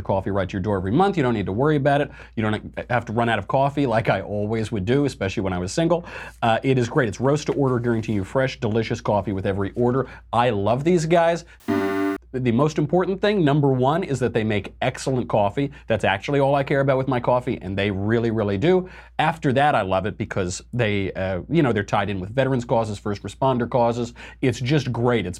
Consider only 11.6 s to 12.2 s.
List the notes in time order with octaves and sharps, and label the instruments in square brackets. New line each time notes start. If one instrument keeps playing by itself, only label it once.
[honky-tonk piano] G2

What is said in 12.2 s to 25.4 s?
the most important thing, number one, is that they make excellent coffee. That's actually all I care about with my coffee, and they really, really do. After that, I love it because they, uh, you know, they're tied in with veterans causes, first responder causes. It's just great. It's